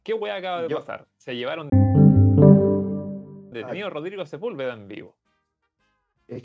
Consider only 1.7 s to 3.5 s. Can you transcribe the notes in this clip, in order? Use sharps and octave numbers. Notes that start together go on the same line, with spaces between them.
G2 C4
D3 G3
G2
D3 G3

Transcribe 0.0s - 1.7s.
¿Qué wea acaba de Yo- pasar? Se llevaron